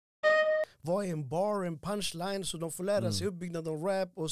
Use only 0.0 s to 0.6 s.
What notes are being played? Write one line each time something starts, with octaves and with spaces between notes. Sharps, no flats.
D#5